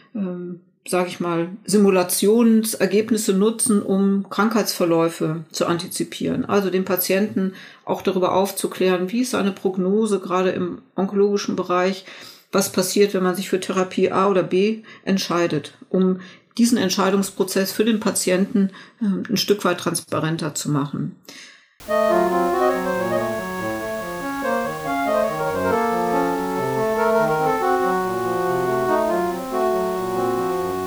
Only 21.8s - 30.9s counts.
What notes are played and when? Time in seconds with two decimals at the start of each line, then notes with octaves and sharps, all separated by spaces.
21.89 A3 D#5
22.10 F#3 F4
22.31 C4 F4
22.52 C4 F#4
22.61 D#5
22.68 C#5
22.74 F#3
22.85 C5
22.95 A#2 C#5
23.11 D#5
23.15 A3 C#5
23.37 F#3
23.58 A2
23.80 A3
24.00 F3
24.21 C#4
24.43 A#3 C5
24.64 D#3 C#5
24.85 C#4 F5
25.07 A3 D#5
25.14 C5
25.23 C#5
25.28 D#3
25.39 A#4
25.46 F#2 C#5
25.54 C5
25.64 A#4
25.70 A#3 A4
25.91 F3
26.13 C#4
26.34 F#3
26.56 C3
26.76 A3
26.97 A3 A#4
27.14 A#4
27.19 D#3
27.29 A#4
27.39 C4
27.45 A4
27.60 C4 F#4
27.83 F#3
28.04 A#2
28.24 F3
28.45 C3
28.67 A3
28.88 A3 D#4
29.09 F#3 F4
29.31 C4
29.51 A3 F#4
29.73 F#3
29.95 A#2
30.16 C4
30.36 F3
30.58 F#2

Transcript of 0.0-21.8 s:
ähm, sage ich mal, Simulationsergebnisse nutzen, um Krankheitsverläufe zu antizipieren. Also den Patienten auch darüber aufzuklären, wie ist eine Prognose gerade im onkologischen Bereich, was passiert, wenn man sich für Therapie A oder B entscheidet, um diesen Entscheidungsprozess für den Patienten äh, ein Stück weit transparenter zu machen.